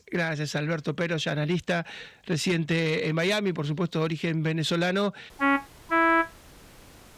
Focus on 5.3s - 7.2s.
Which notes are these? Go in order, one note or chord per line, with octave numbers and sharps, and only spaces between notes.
C#4
E4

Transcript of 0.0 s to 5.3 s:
Gracias, Alberto Peros, analista reciente en Miami, por supuesto de origen venezolano,